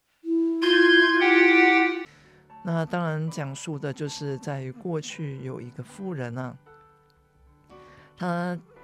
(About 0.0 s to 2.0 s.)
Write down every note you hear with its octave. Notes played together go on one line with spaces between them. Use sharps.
E4
F4 C6 G6 G#6
G4 F#5 G5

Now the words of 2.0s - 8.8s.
那当然，讲述的就是在于过去有一个妇人啊，她